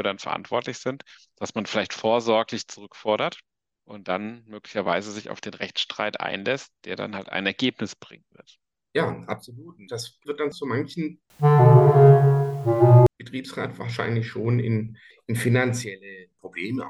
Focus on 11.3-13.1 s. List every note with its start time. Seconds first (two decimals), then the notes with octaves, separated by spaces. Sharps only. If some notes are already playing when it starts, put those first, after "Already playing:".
11.42 D3
11.59 B2
11.75 C#3
11.87 D3
11.93 C#3
12.64 A#2
12.81 B2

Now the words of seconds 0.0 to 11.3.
dann verantwortlich sind, dass man vielleicht vorsorglich zurückfordert und dann möglicherweise sich auf den Rechtsstreit einlässt, der dann halt ein Ergebnis bringen wird. Ja, absolut. Das wird dann zu manchen